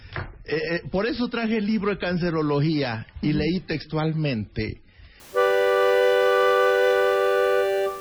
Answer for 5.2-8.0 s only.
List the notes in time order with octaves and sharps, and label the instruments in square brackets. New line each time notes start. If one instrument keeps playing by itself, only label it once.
[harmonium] G4 D5 [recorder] B4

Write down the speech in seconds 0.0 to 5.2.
Eh, eh, por eso traje el libro de cancerología y leí textualmente.